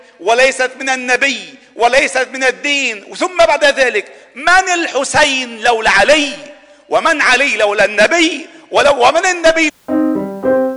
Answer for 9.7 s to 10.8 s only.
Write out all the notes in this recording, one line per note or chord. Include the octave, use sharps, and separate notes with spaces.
C4 D#4
G3
C4 G4 C5